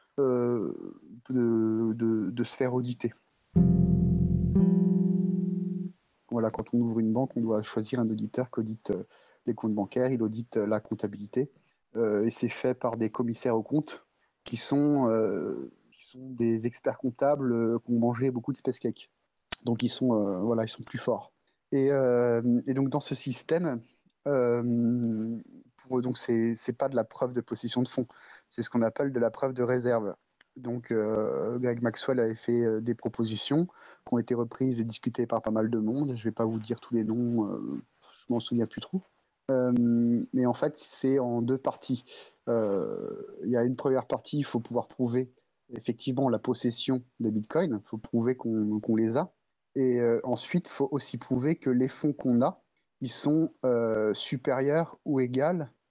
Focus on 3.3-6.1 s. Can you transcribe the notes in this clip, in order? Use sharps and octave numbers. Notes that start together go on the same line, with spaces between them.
E1 C3 F3 G3
F3 G3